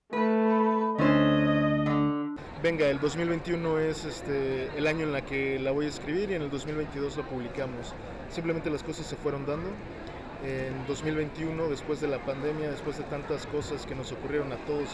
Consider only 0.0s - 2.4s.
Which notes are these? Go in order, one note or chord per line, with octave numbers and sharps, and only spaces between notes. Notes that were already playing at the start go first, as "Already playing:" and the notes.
A3 B4
D2 C#4 D4 E4 C5 D#5
D3